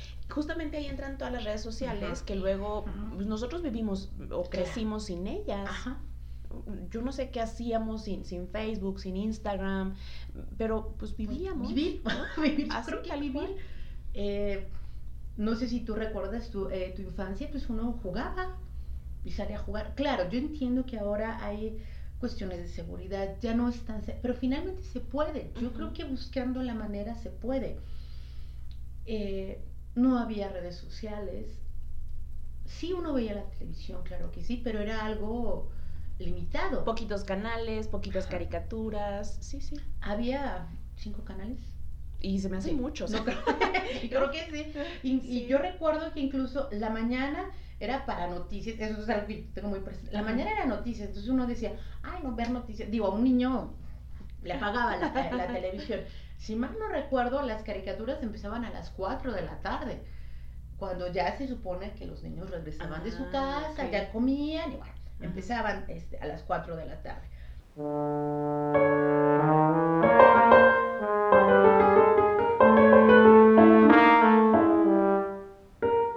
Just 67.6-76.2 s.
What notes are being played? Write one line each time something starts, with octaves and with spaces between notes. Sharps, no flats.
D3
C#5
D#3
E3
A#3 C#5
C5
A#3 A#4
C5
G#3
G3 C5
B4
A4
G#4
G#3 A4
G#4
A#4
A3 C5
C#5
C5
B4
A4
E4
D4
A#3 D#4
A3
G#3 E4
G3
A#4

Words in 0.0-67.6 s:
justamente ahí entran todas las redes sociales que luego pues, nosotros vivimos o crecimos sin ellas. Yo no sé qué hacíamos sin, sin Facebook, sin Instagram, pero pues vivíamos. Vivir, vivir. creo que vivir. Eh, no sé si tú recuerdas tu, eh, tu infancia, pues uno jugaba y salía a jugar. Claro, yo entiendo que ahora hay cuestiones de seguridad, ya no están, pero finalmente se puede. Yo creo que buscando la manera se puede. Eh, no había redes sociales. Sí uno veía la televisión, claro que sí, pero era algo limitado. Poquitos canales, poquitas caricaturas, sí, sí. Había cinco canales. Y se me hacen muchos. creo que sí. Y, yo recuerdo que incluso la mañana era para noticias, eso es algo que tengo muy presente. La mañana era noticias, entonces uno decía, ay, no, ver noticias. Digo, a un niño le apagaba la, la televisión. Si mal no recuerdo, las caricaturas empezaban a las 4 de la tarde, cuando ya se supone que los niños regresaban de su Ah, casa, ya comían y bueno. Empezaban este, a las 4 de la tarde.